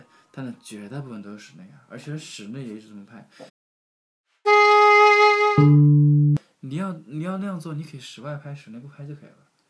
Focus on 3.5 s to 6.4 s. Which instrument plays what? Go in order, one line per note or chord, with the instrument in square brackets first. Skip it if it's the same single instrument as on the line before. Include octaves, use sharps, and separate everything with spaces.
[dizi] G#4
[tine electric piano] D3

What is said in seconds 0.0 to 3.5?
它的绝大部分都是室内啊，而且室内也一直这么拍。